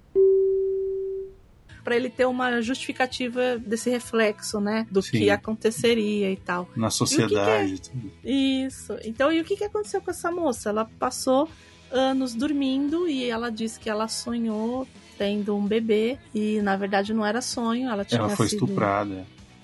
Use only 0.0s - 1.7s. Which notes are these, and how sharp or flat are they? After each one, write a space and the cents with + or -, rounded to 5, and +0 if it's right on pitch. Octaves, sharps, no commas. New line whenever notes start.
G4 -30